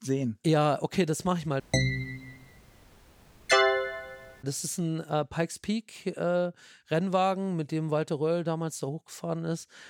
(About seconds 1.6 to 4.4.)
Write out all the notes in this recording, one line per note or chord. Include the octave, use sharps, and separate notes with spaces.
B1 C3 B6 C7
G4 C5 E5 F#6 A6 C7